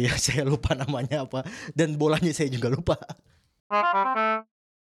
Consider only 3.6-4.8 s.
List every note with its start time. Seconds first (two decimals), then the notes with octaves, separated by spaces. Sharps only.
3.72 G#3
3.83 F4
3.94 G3
4.05 C4
4.15 A3